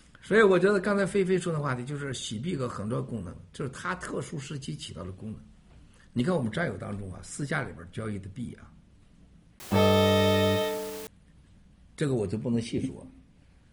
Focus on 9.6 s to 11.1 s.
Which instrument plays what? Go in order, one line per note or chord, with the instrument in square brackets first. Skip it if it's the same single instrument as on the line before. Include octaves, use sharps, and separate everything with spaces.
[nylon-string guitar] G2 [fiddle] A4 D#5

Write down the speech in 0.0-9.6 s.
所以我觉得刚才菲菲说的话题就是洗币个很多功能，就是它特殊时期起到的功能。你看我们战友当中啊，私下里边交易的币啊，